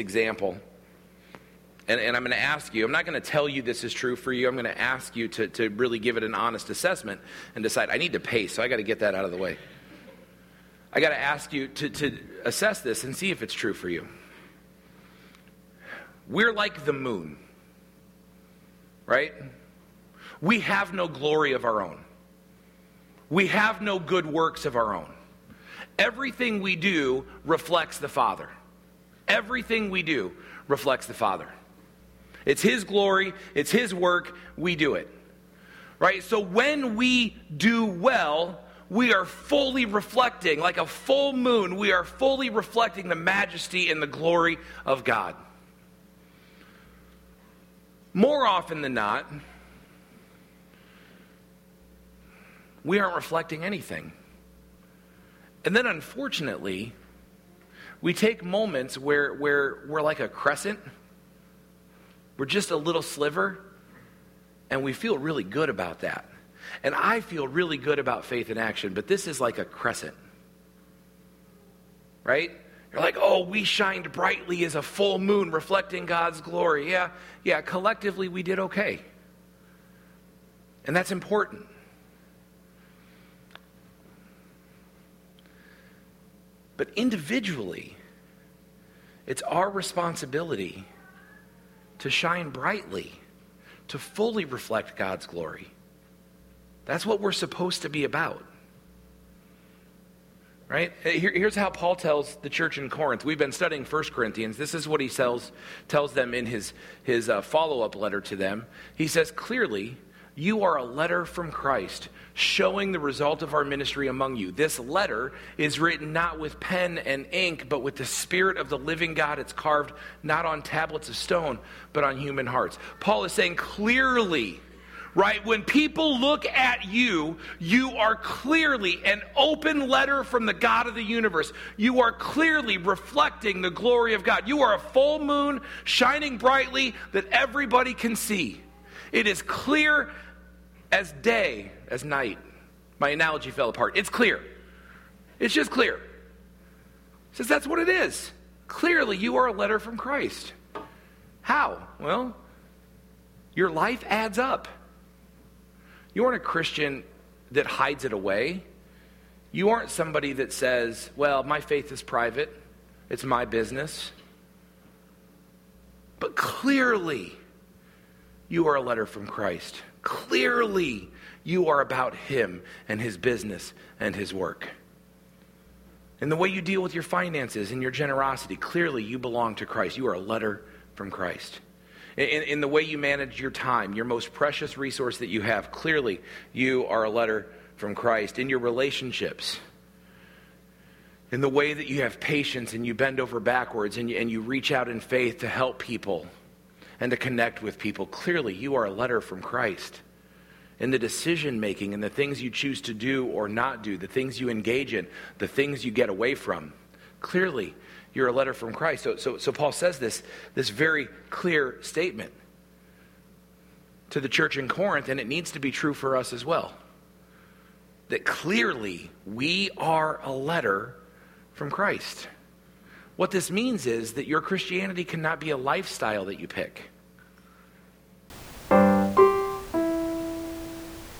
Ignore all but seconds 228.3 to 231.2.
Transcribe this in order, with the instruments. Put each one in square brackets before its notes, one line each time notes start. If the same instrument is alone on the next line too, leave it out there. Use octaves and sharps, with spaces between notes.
[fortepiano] G2 D4 C5
G4 C6
E4